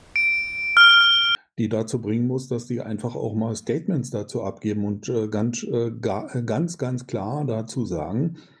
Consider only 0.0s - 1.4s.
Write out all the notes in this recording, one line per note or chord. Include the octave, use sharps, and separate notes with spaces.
D7
F6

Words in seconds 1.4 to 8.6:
die dazu bringen muss, dass die einfach auch mal Statements dazu abgeben und äh, ganz, äh, ga, ganz, ganz klar dazu sagen,